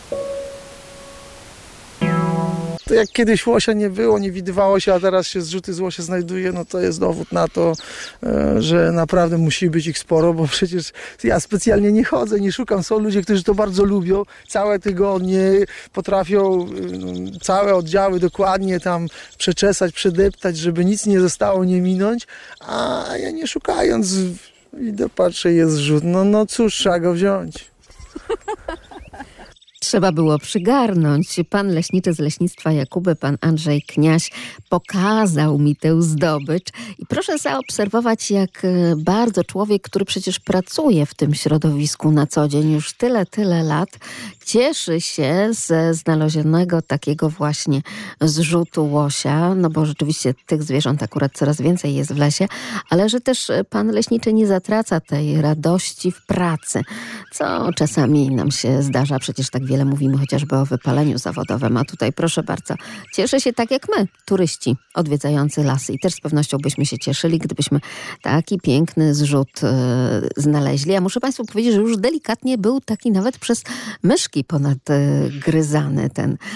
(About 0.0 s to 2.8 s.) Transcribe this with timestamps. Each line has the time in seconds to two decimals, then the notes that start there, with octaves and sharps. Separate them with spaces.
0.12 C#5
2.01 E3 F#3